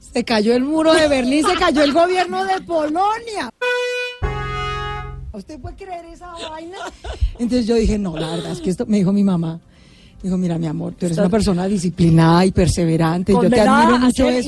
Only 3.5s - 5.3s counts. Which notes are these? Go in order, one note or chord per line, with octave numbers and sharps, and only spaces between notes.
B4
F1 C2 F#4 G#4